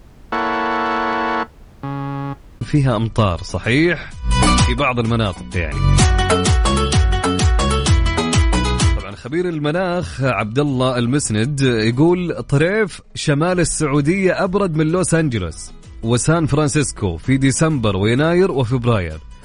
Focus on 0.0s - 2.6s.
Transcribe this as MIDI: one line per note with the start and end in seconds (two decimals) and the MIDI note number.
0.32 1.43 58
0.32 1.43 64
0.32 1.43 69
0.32 1.43 73
0.32 1.43 78
1.83 2.33 49